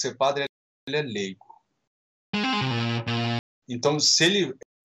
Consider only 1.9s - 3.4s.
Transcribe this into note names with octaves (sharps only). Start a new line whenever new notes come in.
G#3
C4
G#3
C3
A#2
A#2